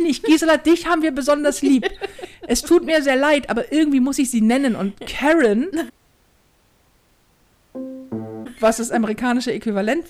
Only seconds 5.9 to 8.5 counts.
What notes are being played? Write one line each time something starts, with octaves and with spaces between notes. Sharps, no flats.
C4
A2